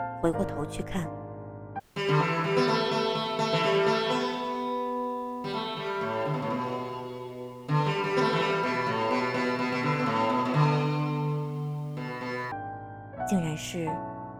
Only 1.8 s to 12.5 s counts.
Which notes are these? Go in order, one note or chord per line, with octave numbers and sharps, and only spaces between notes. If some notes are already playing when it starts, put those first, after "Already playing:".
G3
D3
E3
G3
B3
A3
A3
A3
A3
E3
G3
A3
B3
G3
A3
G3
A2
D3
B2
A2
B2
D3
G3
G3
B3
A3
E3
G3
B2
A2
B2
B2
B2
B2
D3
B2
A2
B2
B2
D3
B2
B2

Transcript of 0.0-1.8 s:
回过头去看，